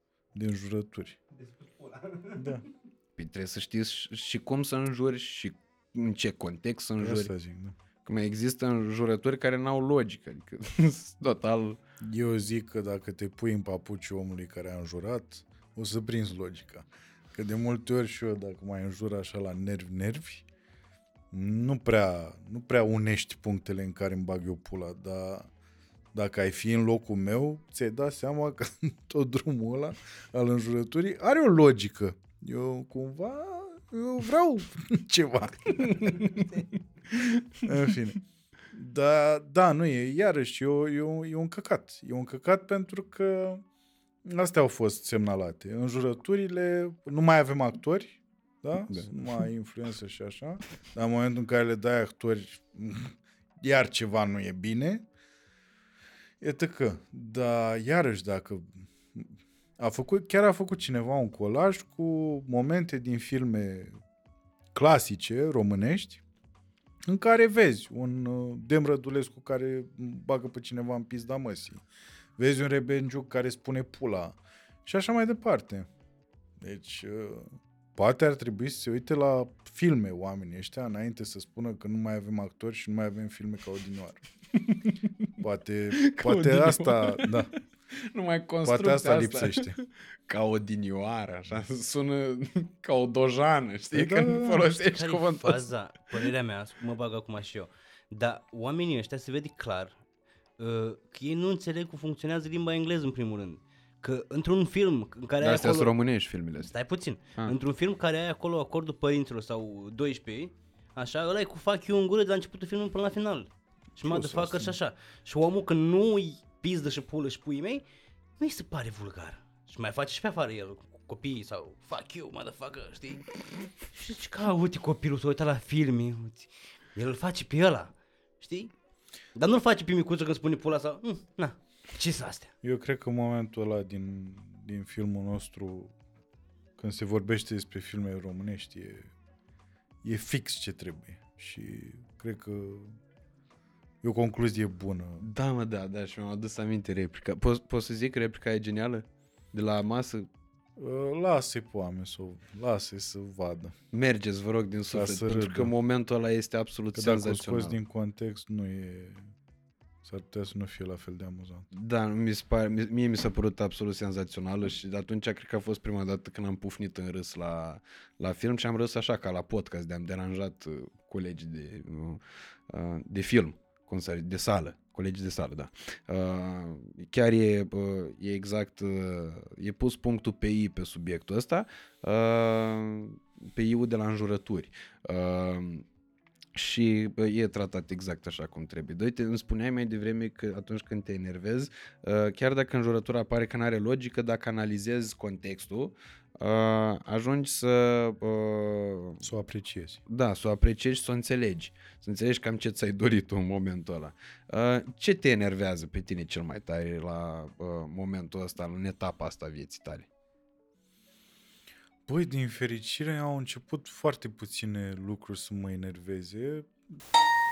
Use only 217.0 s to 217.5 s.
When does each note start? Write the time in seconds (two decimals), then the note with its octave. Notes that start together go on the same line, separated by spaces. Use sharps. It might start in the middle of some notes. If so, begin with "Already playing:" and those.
217.14 A#5